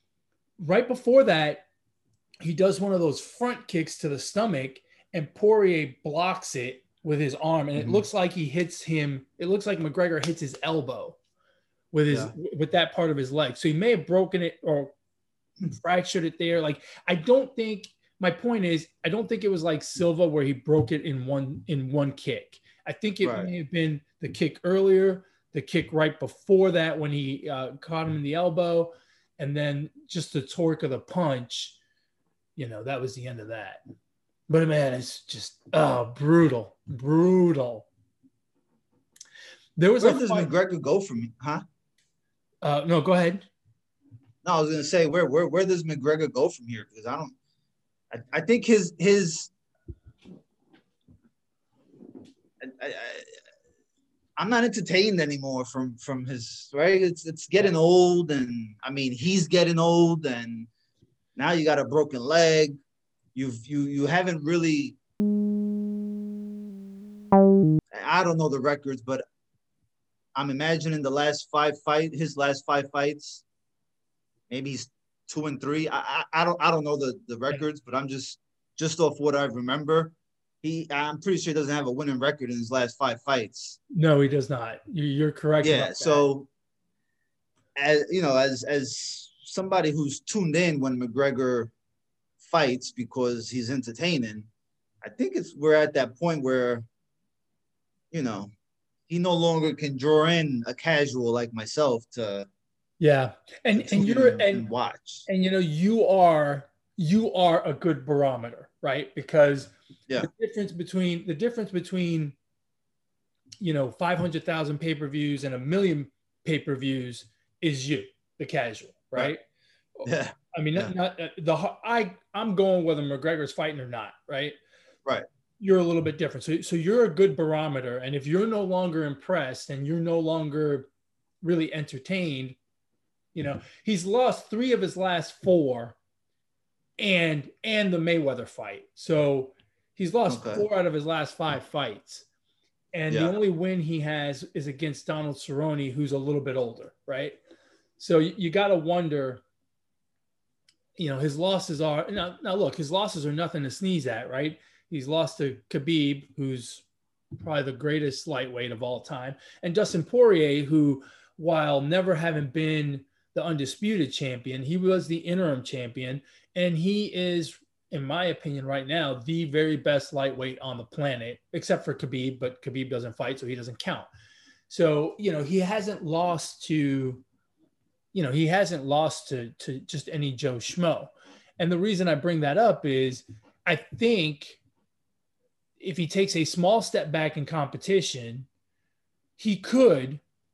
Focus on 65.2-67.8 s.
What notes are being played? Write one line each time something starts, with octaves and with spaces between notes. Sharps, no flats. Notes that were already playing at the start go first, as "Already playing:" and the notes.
Already playing: G#3
G3
G#3
G3
D#3